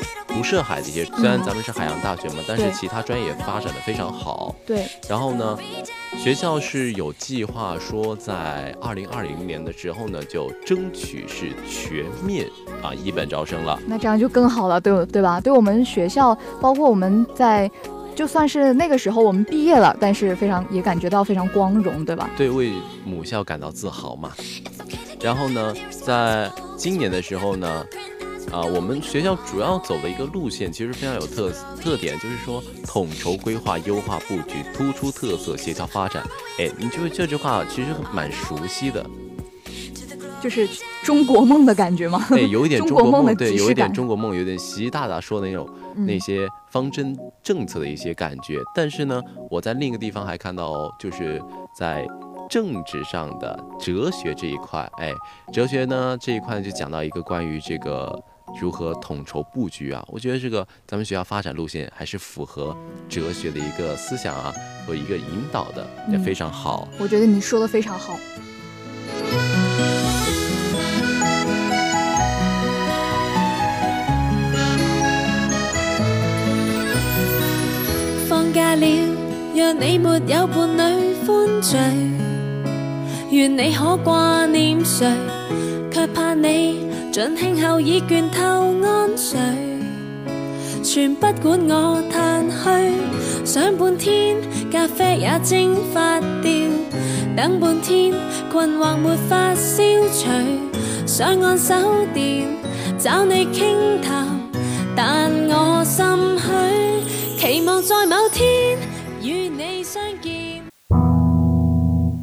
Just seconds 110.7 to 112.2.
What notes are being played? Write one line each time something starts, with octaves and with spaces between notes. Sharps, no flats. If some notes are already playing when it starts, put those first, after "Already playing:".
F2 A#2 E3 B3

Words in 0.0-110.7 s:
不涉海的一些。虽然咱们是海洋大学嘛，但是其他专业发展的非常好。对。然后呢，学校是有计划说，在二零二零年的时候呢，就争取是全面啊一本招生了。那这样就更好了，对对吧？对我们学校，包括我们在，就算是那个时候我们毕业了，但是非常也感觉到非常光荣，对吧？对，为母校感到自豪嘛。然后呢，在今年的时候呢，啊，我们学校主要走的一个路线其实非常有特特点，就是说统筹规划、优化布局、突出特色、协调发展。哎，你就这句话其实蛮熟悉的，就是中国梦的感觉吗？对，有一点 中国梦的，对，有一点中国梦，有点习大大说的那种那些方针政策的一些感觉。但是呢，我在另一个地方还看到，就是在。政治上的哲学这一块，哎，哲学呢这一块就讲到一个关于这个如何统筹布局啊，我觉得这个咱们学校发展路线还是符合哲学的一个思想啊和一个引导的，也非常好。我觉得你说的非常好。让你没有伴侣欢聚。愿你可挂念谁，却怕你尽兴后已倦透安睡。全不管我叹去，想半天咖啡也蒸发掉，等半天困惑没法消除。上岸手电找你倾谈，但我心虚，期望在某天。